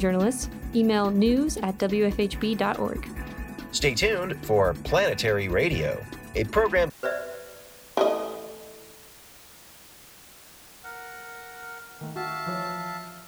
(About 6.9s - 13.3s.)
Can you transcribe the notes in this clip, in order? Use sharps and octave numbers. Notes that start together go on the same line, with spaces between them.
B4 C5 D5 E5
E3 A3 D#5
A#4 F#5
D#3 A3
F#4 E5 F5 A5
E3 F3 C#5